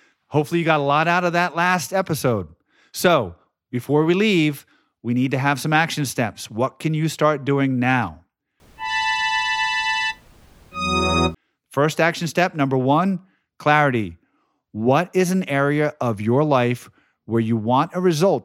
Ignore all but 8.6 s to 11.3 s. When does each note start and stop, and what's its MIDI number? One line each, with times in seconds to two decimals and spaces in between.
8.79 10.10 81
8.79 10.10 83
10.74 11.26 40
10.74 11.26 54
10.74 11.26 87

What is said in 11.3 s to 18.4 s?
First action step number one clarity. What is an area of your life where you want a result